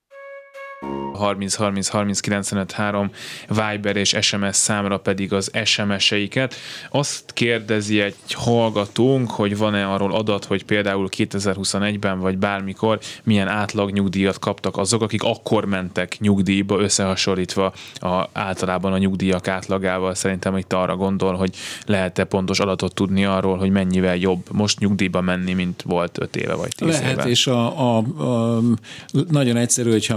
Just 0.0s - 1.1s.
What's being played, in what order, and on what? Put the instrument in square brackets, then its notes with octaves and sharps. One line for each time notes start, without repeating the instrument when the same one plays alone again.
[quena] C#5
C#5
[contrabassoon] C#2 [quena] A#5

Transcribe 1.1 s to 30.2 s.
30 30 30 95 3 Viber és SMS számra pedig az SMS-eiket. Azt kérdezi egy hallgatónk, hogy van-e arról adat, hogy például 2021-ben vagy bármikor milyen átlag nyugdíjat kaptak azok, akik akkor mentek nyugdíjba összehasonlítva a, általában a nyugdíjak átlagával. Szerintem itt arra gondol, hogy lehet-e pontos adatot tudni arról, hogy mennyivel jobb most nyugdíjba menni, mint volt 5 éve vagy 10 lehet, éve. és a, a, a, nagyon egyszerű, hogyha